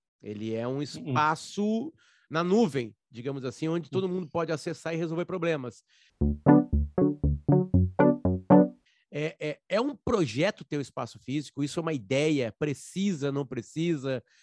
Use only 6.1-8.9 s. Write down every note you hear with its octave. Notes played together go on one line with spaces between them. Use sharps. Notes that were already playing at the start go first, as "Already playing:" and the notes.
D2
D3 F#3 B3 D4
D2
D3 F#3
D2
D3 F#3
F#2
D3 F#3 B3 D4
F#2
D3 F#3 B3 D4